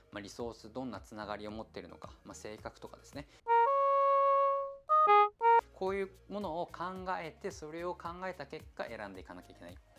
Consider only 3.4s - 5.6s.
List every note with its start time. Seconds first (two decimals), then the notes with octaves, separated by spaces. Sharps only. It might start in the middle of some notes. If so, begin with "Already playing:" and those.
3.49 A#4
3.66 C#5
4.90 D#5
5.07 G#4
5.43 A#4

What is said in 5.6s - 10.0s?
こういうものを考えてそれを考えた結果選んでいかなきゃいけない